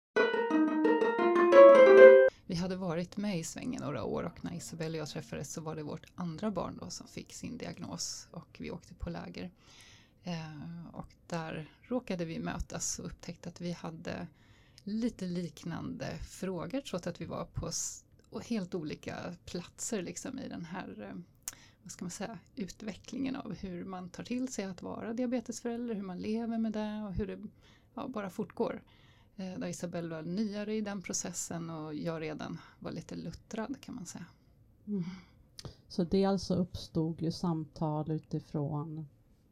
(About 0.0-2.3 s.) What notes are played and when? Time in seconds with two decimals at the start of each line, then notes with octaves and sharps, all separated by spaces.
0.16 A#4 B4
0.33 A#4
0.50 D#4
0.68 D#4
0.84 A#4
1.01 A#4
1.18 F4
1.35 F4
1.52 E4 C#5
1.69 E4
1.75 C5
1.86 G4
1.97 C5
2.03 B4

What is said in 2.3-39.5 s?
vi hade varit med i svängen några år och när Isabelle och jag träffades så var det vårt andra barn då som fick sin diagnos och vi åkte på läger. Eh, och där råkade vi mötas och upptäckte att vi hade lite liknande frågor trots att vi var på helt olika platser liksom i den här eh, vad ska man säga, utvecklingen av hur man tar till sig att vara diabetesförälder, hur man lever med det och hur det ja, bara fortgår. Eh, där Isabelle var nyare i den processen och jag redan var lite luttrad kan man säga. Mm. Så dels så alltså uppstod ju samtal utifrån